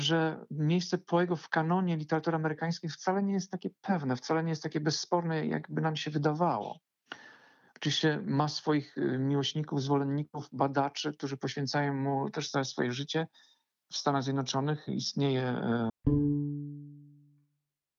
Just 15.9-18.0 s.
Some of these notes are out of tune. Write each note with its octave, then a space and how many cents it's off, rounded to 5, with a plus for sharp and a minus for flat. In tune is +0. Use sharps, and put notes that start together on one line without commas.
D3 -20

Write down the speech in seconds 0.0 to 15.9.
że miejsce Poego w kanonie literatury amerykańskiej wcale nie jest takie pewne, wcale nie jest takie bezsporne, jakby nam się wydawało. Oczywiście ma swoich y, miłośników, zwolenników, badaczy, którzy poświęcają mu też całe swoje życie. W Stanach Zjednoczonych istnieje